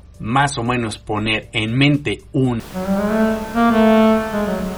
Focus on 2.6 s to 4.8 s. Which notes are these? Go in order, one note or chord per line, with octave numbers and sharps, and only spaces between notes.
F#3
G3
G#3
A3
A#3
A3
G#3
F#3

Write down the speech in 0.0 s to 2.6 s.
más o menos poner en mente un